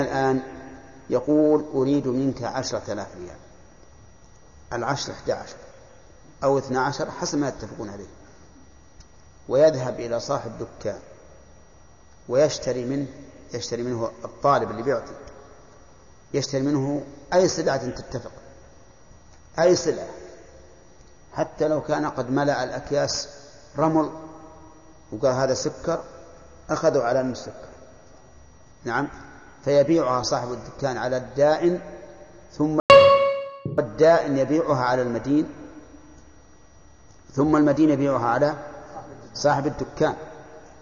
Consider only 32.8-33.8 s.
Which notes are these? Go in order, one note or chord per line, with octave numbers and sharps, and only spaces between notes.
C#5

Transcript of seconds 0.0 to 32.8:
الآن يقول أريد منك عشرة آلاف ريال. العشر أحد عشر أو اثنى عشر حسب ما يتفقون عليه. ويذهب إلى صاحب دكان ويشتري منه يشتري منه الطالب اللي بيعطي يشتري منه أي سلعة تتفق أي سلعة حتى لو كان قد ملأ الأكياس رمل وقال هذا سكر أخذوا على أنه سكر. نعم فيبيعها صاحب الدكان على الدائن ثم